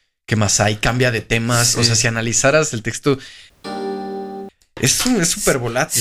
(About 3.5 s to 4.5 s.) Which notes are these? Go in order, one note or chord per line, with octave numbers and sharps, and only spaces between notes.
D#2 D#3 G3 D4 A#4